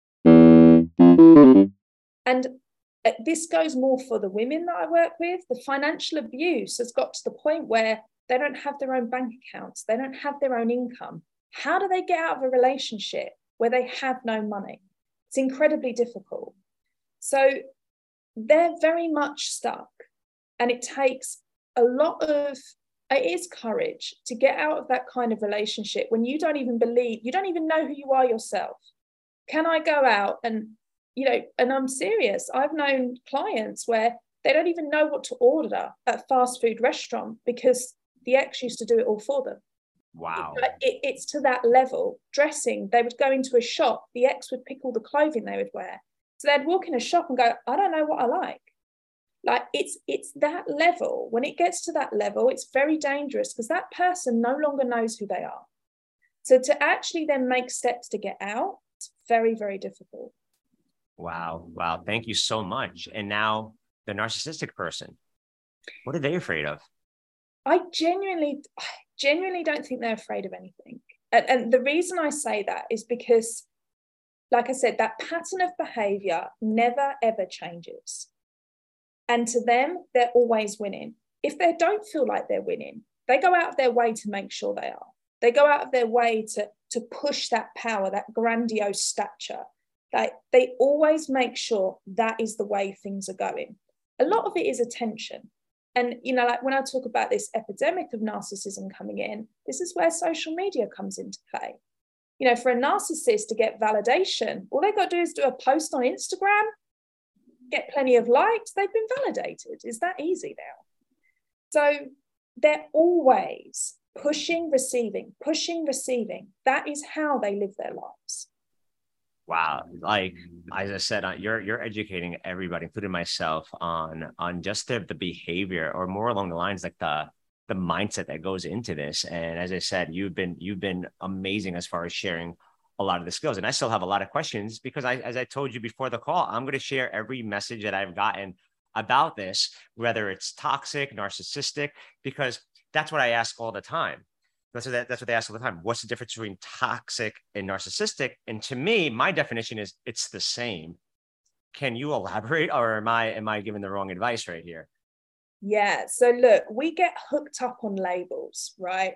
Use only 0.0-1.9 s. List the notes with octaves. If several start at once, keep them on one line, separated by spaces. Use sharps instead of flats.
E2
F2
E3
D3
C3
G2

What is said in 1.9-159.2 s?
And uh, this goes more for the women that I work with. The financial abuse has got to the point where they don't have their own bank accounts, they don't have their own income. How do they get out of a relationship where they have no money? It's incredibly difficult. So they're very much stuck. And it takes a lot of, it is courage to get out of that kind of relationship when you don't even believe, you don't even know who you are yourself. Can I go out and, you know, and I'm serious. I've known clients where they don't even know what to order at a fast food restaurant because the ex used to do it all for them. Wow. It, it's to that level. Dressing, they would go into a shop, the ex would pick all the clothing they would wear. So they'd walk in a shop and go, I don't know what I like. Like it's it's that level. When it gets to that level, it's very dangerous because that person no longer knows who they are. So to actually then make steps to get out, it's very, very difficult. Wow. Wow. Thank you so much. And now the narcissistic person, what are they afraid of? I genuinely, I genuinely don't think they're afraid of anything. And, and the reason I say that is because, like I said, that pattern of behavior never ever changes. And to them, they're always winning. If they don't feel like they're winning, they go out of their way to make sure they are. They go out of their way to, to push that power, that grandiose stature. Like they always make sure that is the way things are going. A lot of it is attention. And, you know, like when I talk about this epidemic of narcissism coming in, this is where social media comes into play. You know, for a narcissist to get validation, all they've got to do is do a post on Instagram, get plenty of likes, they've been validated. Is that easy now? So they're always pushing, receiving, pushing, receiving. That is how they live their lives. Wow. Like as I said, uh, you're you're educating everybody, including myself, on on just the the behavior or more along the lines like the the mindset that goes into this. And as I said, you've been you've been amazing as far as sharing a lot of the skills. And I still have a lot of questions because I as I told you before the call, I'm going to share every message that I've gotten about this, whether it's toxic, narcissistic, because that's what I ask all the time. That's what, that's what they ask all the time. What's the difference between toxic and narcissistic? And to me, my definition is it's the same. Can you elaborate, or am I am I giving the wrong advice right here? Yeah. So look, we get hooked up on labels, right?